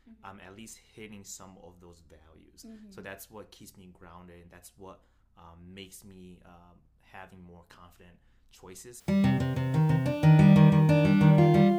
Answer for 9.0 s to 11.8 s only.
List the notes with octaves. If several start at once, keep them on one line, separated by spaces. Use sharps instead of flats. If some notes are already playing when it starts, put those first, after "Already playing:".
G3
C3
C3
C3
D#3
C3
D4
D#3
G3
D#3
D#3
D4
G3
D#3
F4
G3